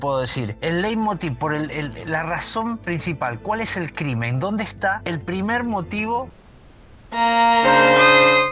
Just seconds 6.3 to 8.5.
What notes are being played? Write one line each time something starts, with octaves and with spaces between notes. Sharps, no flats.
A#3 A#5
C#3 D4 C5
D#6 C7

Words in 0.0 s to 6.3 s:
puedo decir? El leitmotiv, por el, la razón principal. ¿Cuál es el crimen? ¿Dónde está el primer motivo